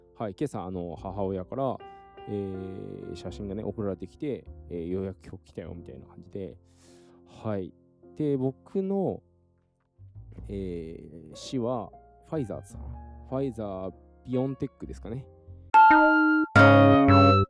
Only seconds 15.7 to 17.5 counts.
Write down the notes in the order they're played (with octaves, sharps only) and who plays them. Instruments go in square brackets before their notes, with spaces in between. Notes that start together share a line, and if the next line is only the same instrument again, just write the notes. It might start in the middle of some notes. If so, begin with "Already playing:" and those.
[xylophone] A5 [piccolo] F6
[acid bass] D#4
[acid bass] G#2 [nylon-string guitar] C#3 C#4 [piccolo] D#5 [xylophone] F6
[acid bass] G2 [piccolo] E6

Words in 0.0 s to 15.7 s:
はい、今朝、あの、母親から、えー、写真がね、送られてきて、えー、予約表来たよ、みたいな感じで、はい。で、僕の、えー、市は、ファイザーさん。ファイザー、ビオンテックですかね。